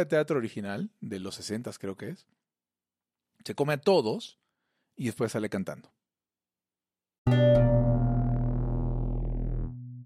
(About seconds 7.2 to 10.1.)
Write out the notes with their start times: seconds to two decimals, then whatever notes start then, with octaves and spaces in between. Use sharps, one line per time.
7.27 B2 D4 G4
7.55 E1 A#2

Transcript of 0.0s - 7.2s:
de teatro original, de los 60 creo que es, se come a todos y después sale cantando.